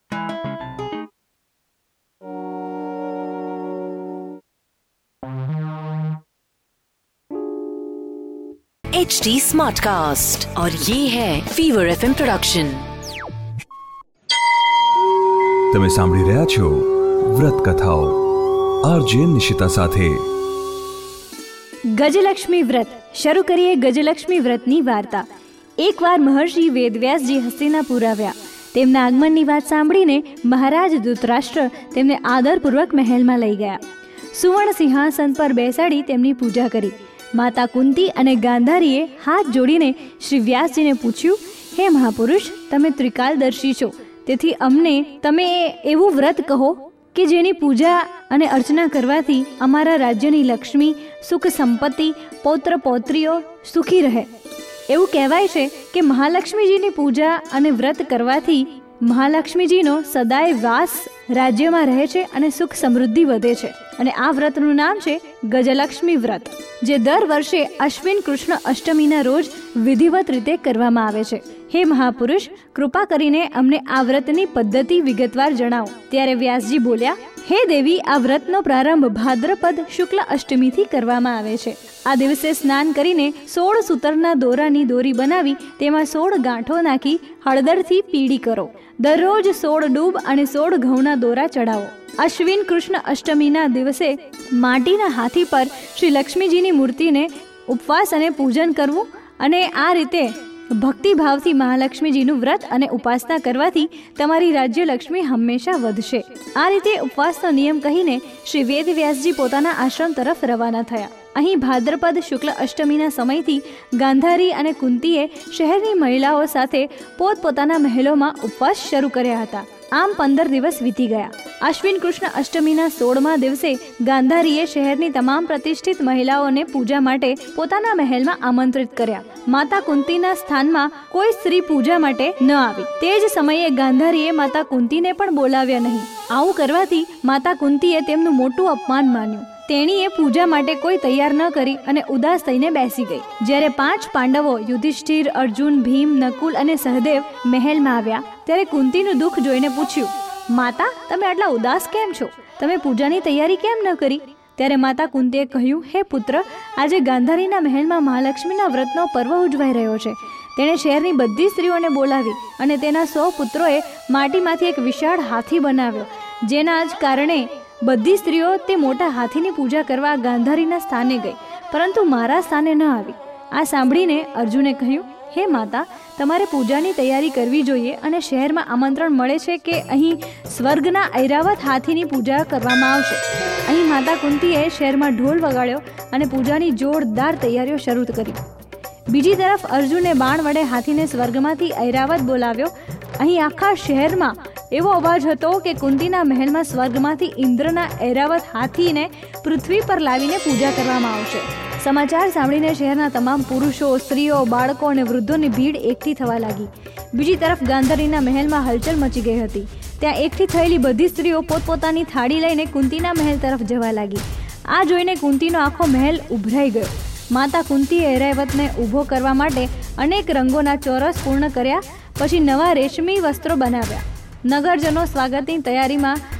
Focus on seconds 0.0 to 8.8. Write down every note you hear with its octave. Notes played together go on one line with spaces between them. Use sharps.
E3 G#3
E4
C#3 G#3 C#4
B1 C3 A5
G#4
A3 D#4
F#3 D4 A#4
C3
D#3
D4 F4 F#4 G#4